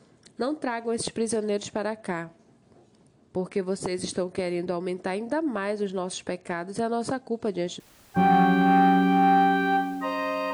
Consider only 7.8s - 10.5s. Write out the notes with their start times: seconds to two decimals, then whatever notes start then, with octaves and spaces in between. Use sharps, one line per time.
8.16 F#3 C#4 G4 G5
10.02 C5 D#5 A#5